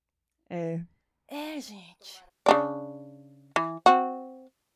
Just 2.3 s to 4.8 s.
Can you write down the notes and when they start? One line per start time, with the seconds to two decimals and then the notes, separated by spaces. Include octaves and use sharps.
2.46 C#3 D4 D5
3.56 E3
3.86 C4 F#4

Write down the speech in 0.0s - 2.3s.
É. É, gente.